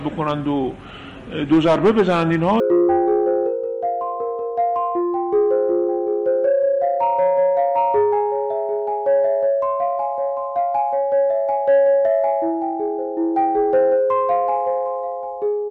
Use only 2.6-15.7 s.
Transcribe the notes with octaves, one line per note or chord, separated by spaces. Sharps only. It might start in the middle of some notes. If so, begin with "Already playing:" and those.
Already playing: F4 G#4 C5
F4
G5
G#4
C5
A#4
A#4
F5
C6
A#4
A#4
F5
C6
F4
G5
G#4
C5
F4
G5
G#4
C5
C#5
C#5
F5
A#5
C#5
C#5
F5
A#5
G#4
G#5
C#5
E5
G#4
G#5
C#5
E5
C#5
C6
F5
G#5
C#5
C6
F5
G#5
C#5
C#5
E5
G#5
C#5
C#5
E5
G#5
E4
G5
G#4
C5
E4
G5
G#4
C5
C5
C6
F5
G#5
C5
C6
F5
G#5
G#4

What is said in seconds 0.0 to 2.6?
بکنند و دو ضربه بزنند اینها